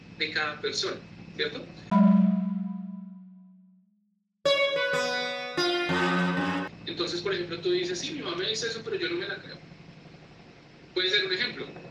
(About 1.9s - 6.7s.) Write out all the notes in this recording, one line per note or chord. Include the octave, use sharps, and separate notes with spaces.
F#3 G#3 B5
C#5
B4
B3
F4
F2
F#2